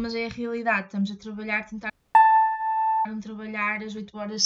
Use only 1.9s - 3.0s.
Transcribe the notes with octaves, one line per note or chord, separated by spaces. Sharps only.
A5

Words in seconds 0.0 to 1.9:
mas é a realidade. Estamos a trabalhar, tentar